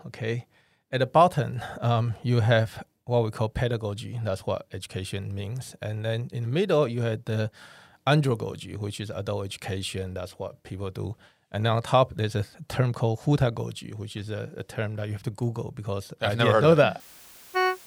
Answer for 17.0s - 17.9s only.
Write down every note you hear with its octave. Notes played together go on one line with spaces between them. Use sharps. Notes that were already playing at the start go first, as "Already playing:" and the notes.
F#4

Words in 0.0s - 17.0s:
Okay, at the bottom um, you have what we call pedagogy. That's what education means, and then in the middle you had the andragogy, which is adult education. That's what people do. And on top, there's a term called heutagogy, which is a, a term that you have to Google because I've I never didn't heard know of that.